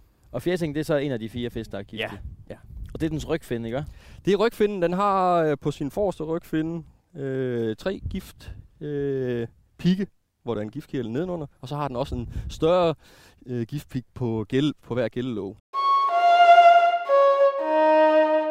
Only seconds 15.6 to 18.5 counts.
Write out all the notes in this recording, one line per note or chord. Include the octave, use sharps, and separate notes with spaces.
C#6
F5
C#5
D#4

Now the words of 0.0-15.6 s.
Og fjæsing, det er så en af de fire fisk, der er giftige. Ja, ja. Og det er dens rygfinde, ikke? Det er rygfinden. Den har øh, på sin forreste rygfinde øh, tre gift øh, pigge, hvor der er en giftkirtel nedenunder. Og så har den også en større øh, giftpik på, gæld, på hver gældelåg.